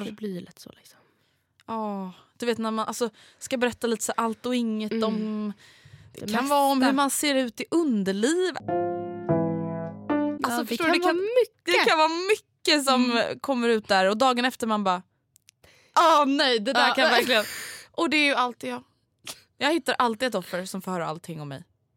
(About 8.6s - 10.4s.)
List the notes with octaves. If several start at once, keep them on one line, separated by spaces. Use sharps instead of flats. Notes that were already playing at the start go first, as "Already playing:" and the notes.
Already playing: A1 G#2
F3 F4
G#1 G#2 E3 E4
D4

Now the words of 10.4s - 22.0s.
Alltså, det kan du? vara mycket. Det kan vara mycket som kommer ut där och dagen efter man bara Åh nej det där Ja. kan jag verkligen Och det är ju alltid jag. Jag hittar alltid ett offer som får höra allting om mig.